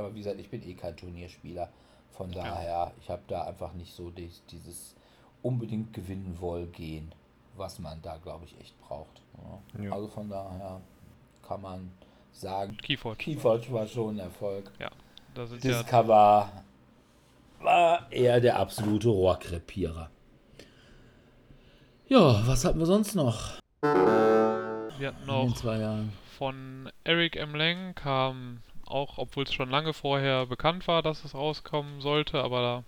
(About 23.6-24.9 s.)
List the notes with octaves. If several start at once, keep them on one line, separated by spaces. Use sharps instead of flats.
D3
F#2
A2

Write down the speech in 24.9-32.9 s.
Wir hatten noch von Eric M. Lang kam auch, obwohl es schon lange vorher bekannt war, dass es rauskommen sollte, aber